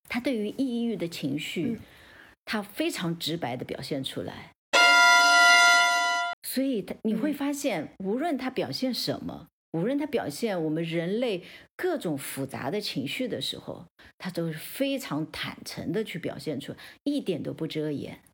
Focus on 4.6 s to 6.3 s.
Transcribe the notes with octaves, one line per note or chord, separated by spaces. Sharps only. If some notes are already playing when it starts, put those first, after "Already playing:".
F5 B5